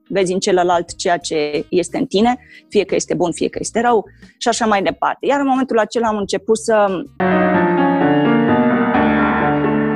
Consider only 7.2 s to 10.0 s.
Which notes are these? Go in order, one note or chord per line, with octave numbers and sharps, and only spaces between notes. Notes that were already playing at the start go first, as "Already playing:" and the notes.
Already playing: G1 F#3
D#4
F3
C#4
D3
A#3
B2
C2
D2
E1
D3
A3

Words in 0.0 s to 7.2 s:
Vezi în celălalt ceea ce este în tine, fie că este bun, fie că este rău și așa mai departe. Iar în momentul acela am început să,